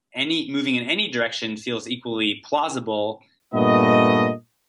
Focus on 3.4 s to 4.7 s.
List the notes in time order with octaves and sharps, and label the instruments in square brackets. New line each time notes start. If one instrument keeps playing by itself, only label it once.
[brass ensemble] G2 A#2 A3 B3 D#5